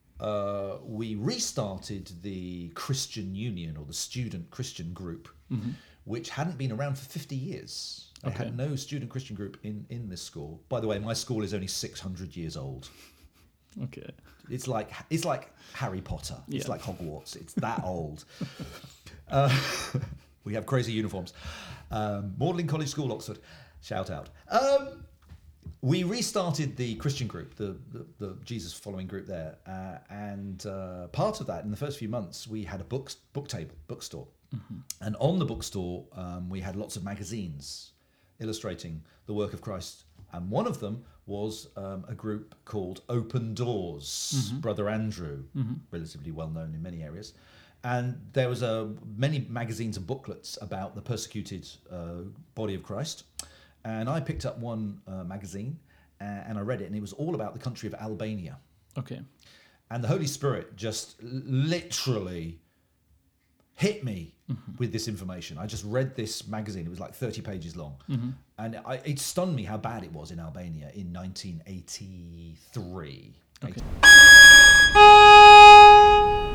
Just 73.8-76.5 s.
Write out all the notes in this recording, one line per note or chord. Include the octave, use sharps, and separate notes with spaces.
G#6
G#4